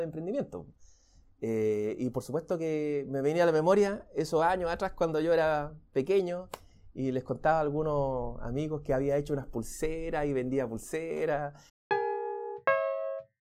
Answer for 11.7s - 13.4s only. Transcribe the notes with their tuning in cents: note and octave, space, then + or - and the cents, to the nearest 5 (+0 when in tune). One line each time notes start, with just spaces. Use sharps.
G4 +45 A#4 +0 G#5 +30
C#5 -35 E5 -35